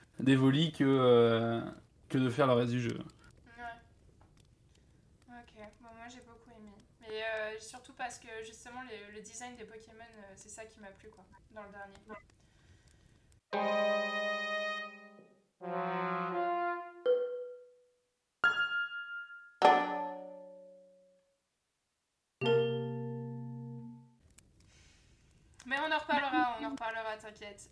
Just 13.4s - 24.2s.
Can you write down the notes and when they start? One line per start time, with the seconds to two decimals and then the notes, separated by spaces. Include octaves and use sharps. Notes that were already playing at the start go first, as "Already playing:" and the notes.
13.53 G3 G#3 C5 D#5
15.62 F3 F#3
16.31 F4
17.06 B4
18.44 F6 G#6
19.62 F#3 D4
22.41 C3 A#3 G4 A#4 A5